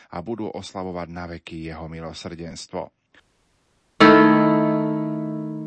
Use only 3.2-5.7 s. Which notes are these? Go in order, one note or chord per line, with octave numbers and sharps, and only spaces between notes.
D#3 A3 E4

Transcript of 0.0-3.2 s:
a budú oslavovať na veky jeho milosrdenstvo.